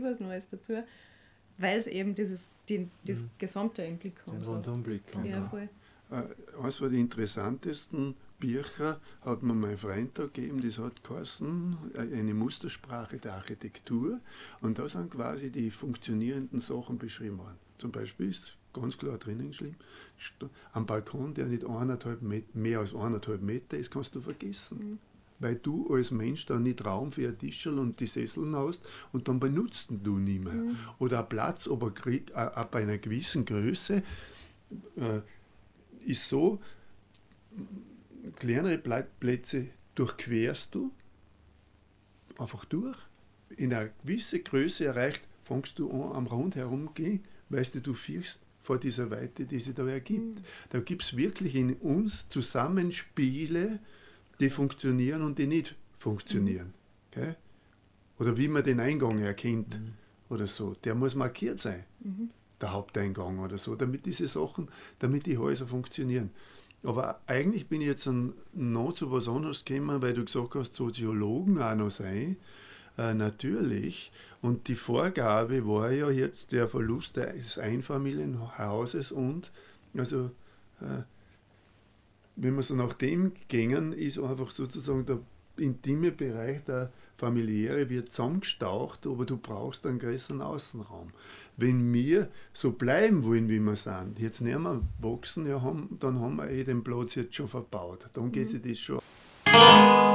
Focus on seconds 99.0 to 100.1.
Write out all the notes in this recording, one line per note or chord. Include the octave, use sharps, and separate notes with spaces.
G#4
A#3
B3
G#3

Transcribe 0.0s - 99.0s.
was Neues dazu weil es eben dieses den, das mhm. Gesamte im Blick hat. Den Rundumblick. Ja, genau. voll. Äh, eines von den interessantesten Bücher hat mir mein Freund da gegeben, das hat geheißen, äh, eine Mustersprache der Architektur. Und da sind quasi die funktionierenden Sachen beschrieben worden. Zum Beispiel ist ganz klar drinnen geschrieben, am Balkon, der nicht eineinhalb Meter, mehr als eineinhalb Meter ist, kannst du vergessen. Mhm weil du als Mensch da nicht Raum für ein Tischel und die Sesseln hast und dann benutzt du nie mehr. Mhm. Oder ein Platz aber krieg, ab einer gewissen Größe äh, ist so, kleinere Plätze durchquerst du einfach durch. In einer gewissen Größe erreicht, fängst du an am Rand herumgehen, weißt du, du fürchst vor dieser Weite, die sich da ergibt. Mhm. Da gibt es wirklich in uns Zusammenspiele, die funktionieren und die nicht funktionieren. Mhm. Oder wie man den Eingang erkennt mhm. oder so, der muss markiert sein, mhm. der Haupteingang oder so, damit diese Sachen, damit die Häuser funktionieren. Aber eigentlich bin ich jetzt noch zu was anderes gekommen, weil du gesagt hast, Soziologen auch noch sein. Äh, natürlich. Und die Vorgabe war ja jetzt der Verlust des Einfamilienhauses und also äh, wenn wir so nach dem gängen, ist einfach sozusagen der intime Bereich, der familiäre, wird zusammengestaucht, aber du brauchst einen größeren Außenraum. Wenn wir so bleiben wollen, wie wir sind, jetzt nicht mehr wachsen, ja, haben, dann haben wir eh den Platz jetzt schon verbaut. Dann geht mhm. sich das schon